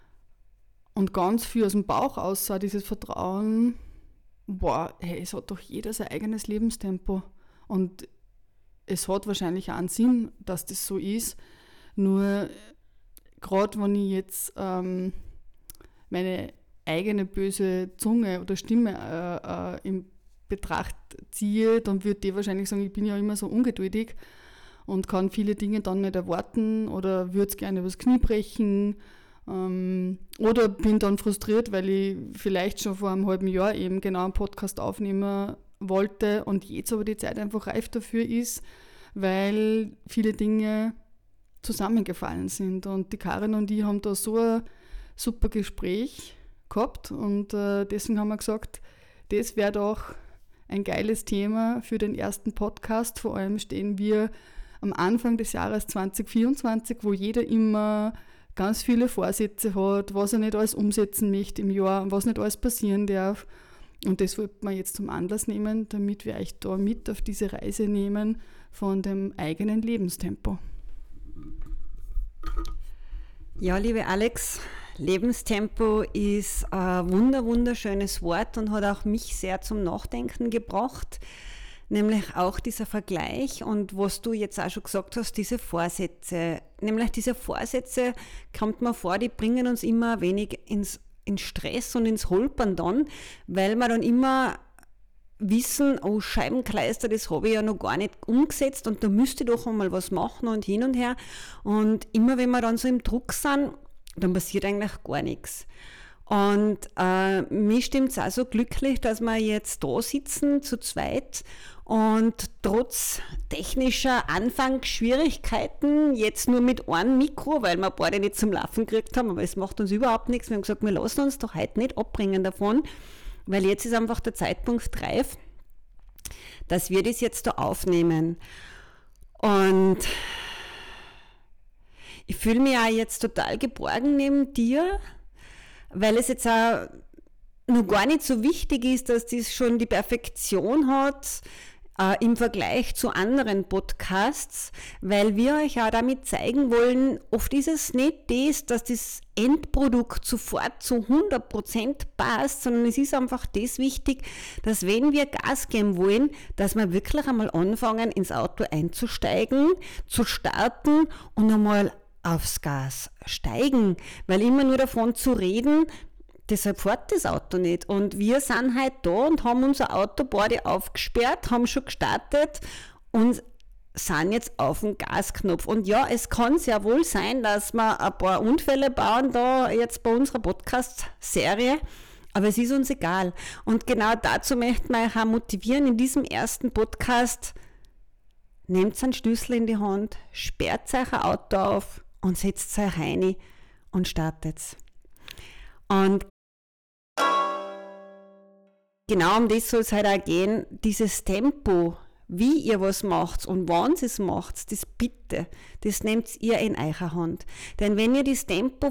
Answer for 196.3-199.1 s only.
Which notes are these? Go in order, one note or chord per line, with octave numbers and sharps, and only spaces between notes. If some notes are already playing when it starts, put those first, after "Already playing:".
G3 E4 C#5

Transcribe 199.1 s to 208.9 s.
genau um das soll es halt auch gehen, dieses Tempo, wie ihr was macht und wann ihr es macht, das bitte, das nehmt ihr in eurer Hand. Denn wenn ihr das Tempo